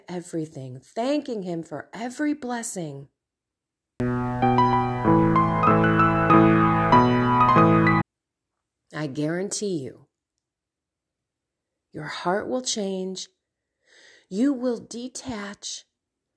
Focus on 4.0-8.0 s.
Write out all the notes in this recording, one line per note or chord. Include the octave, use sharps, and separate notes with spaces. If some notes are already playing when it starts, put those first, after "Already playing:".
Already playing: B2
B2 G5
B5
B5
A2 E3
C6
D#6
A2 E3 E6
F#6
E6
A2 E3 D#6
B2 B5
D#6
C6
A2 E3 D#6
B6